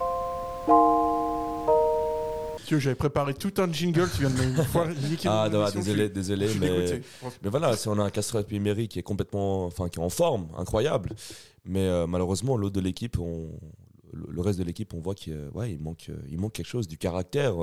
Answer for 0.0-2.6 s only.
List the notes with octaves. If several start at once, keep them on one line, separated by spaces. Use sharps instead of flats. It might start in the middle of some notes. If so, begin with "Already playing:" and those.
Already playing: C5 F5 C6
D#4 A#4 F5 G#5 C6
A#4 D#5 A#5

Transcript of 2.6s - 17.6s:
Dieu, j'avais préparé tout un jingle, tu viens de me voir Ah, non, désolé, je désolé, je mais, mais voilà, si on a un Castro Emery qui est complètement, enfin, qui est en forme, incroyable, mais euh, malheureusement, l'autre de l'équipe, on, le reste de l'équipe, on voit qu'il euh, manque, quelque chose, du caractère.